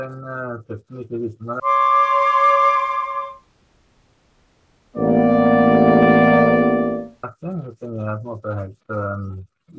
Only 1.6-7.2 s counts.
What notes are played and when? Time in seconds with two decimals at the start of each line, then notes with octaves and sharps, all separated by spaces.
1.63 C#5 C6 D6
4.97 A1 A#3 B3 D5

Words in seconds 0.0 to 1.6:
den uh, testen ikke viser noen